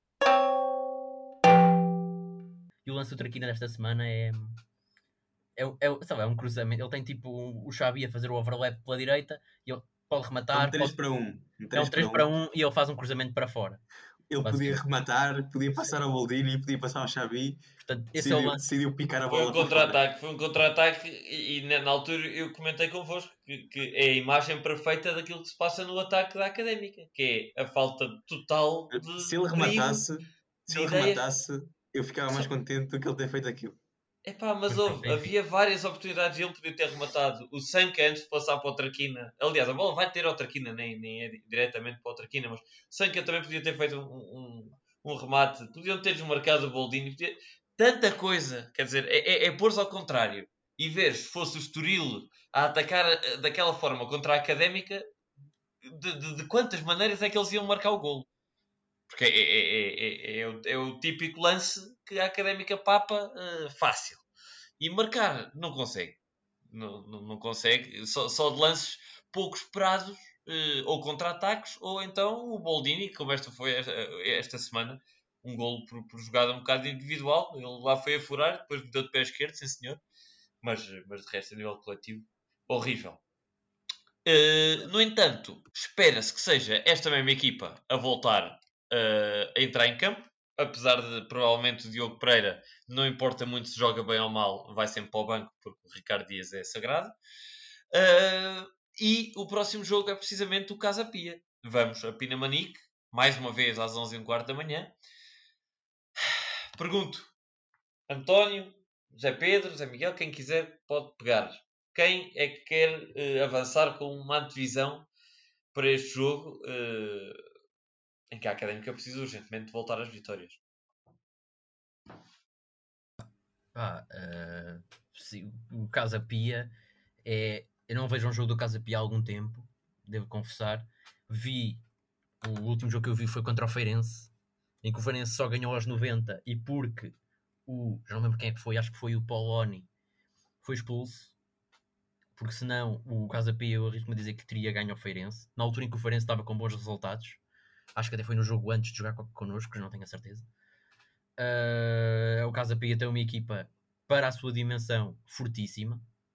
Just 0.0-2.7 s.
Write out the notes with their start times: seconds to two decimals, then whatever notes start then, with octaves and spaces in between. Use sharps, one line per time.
0.21 C4 C#5
1.44 F3 G4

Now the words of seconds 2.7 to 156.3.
E o lance do Traquina desta semana é. É, é, sabe, é um cruzamento. Ele tem tipo um- o Xavi a fazer o overlap pela direita e ele pode É rematar. um 3 pode- para 1. Um. Um é um 3 3 para para 1. 1 e ele faz um cruzamento para fora. Ele podia rematar, podia passar ao Boldini, podia passar ao Xavi. Portanto, esse é o Decidiu, lance. decidiu picar a Foi bola um para fora. contra-ataque, foi um contra-ataque e, e na, altura eu comentei convosco que, que é a imagem perfeita daquilo que se passa no ataque da Académica, que é a falta total de Se ele rematasse, se ele rematasse, eu ficava mais contente do que ele ter feito aquilo. Epá, mas houve, havia várias oportunidades e ele podia ter rematado. O Sanca antes de passar para o Traquina. Aliás, a bola vai ter ao Traquina, nem, nem é diretamente para o Traquina, mas o Sanca também podia ter feito um, um, um remate. Podiam ter desmarcado o Boldini. Podia... Tanta coisa. Quer dizer, é, é, é pôr-se ao contrário. e ver se fosse o Estoril a atacar eh, daquela forma contra a Académica, de, de- de quantas maneiras é que eles iam marcar o golo. Porque é, é- é- é- é o, é o típico lance que a Académica papa eh, fácil. E marcar, não consegue. Não, não, não consegue. Só, só de lances pouco esperados, eh, ou contra-ataques, ou então o Boldini, como esta foi esta, esta semana, um golo por, por jogada um bocado individual. Ele lá foi a furar, depois deu de pé esquerdo, sim senhor. Mas, mas de resto, a nível coletivo, horrível. Eh, no entanto, espera-se que seja esta mesma equipa a voltar eh, a entrar em campo. Apesar de provavelmente o Diogo Pereira, não importa muito se joga bem ou mal, vai sempre para o banco porque o Ricardo Dias é sagrado. Eh, e o próximo jogo é precisamente o Casa Pia. Vamos a Pinamanique, mais uma vez às 11h15 da manhã. Pergunto, António, José Pedro, José Miguel, quem quiser pode pegar. Quem é que quer eh, avançar com uma antevisão para este jogo eh, em que a Académica precisa urgentemente voltar às vitórias? Eh, sim, o Casa Pia é. Eu não vejo um jogo do Casa Pia há algum tempo, devo confessar. Vi. O último jogo que eu vi foi contra o Feirense, em que o Feirense só ganhou aos 90 e porque o. Já não lembro quem é que foi, acho que foi o Poloni, foi expulso. Porque senão o Casa Pia eu arrisco-me a dizer que teria ganho ao Feirense. Na altura em que o Feirense estava com bons resultados. Acho que até foi no jogo antes de jogar co- connosco, não tenho a certeza. Uh, o Casa Pia tem uma equipa para a sua dimensão fortíssima.